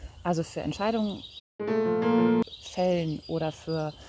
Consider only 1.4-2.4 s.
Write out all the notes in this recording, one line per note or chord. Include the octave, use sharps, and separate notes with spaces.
G#3
A#2 A3
F3
A#2 A#3
F3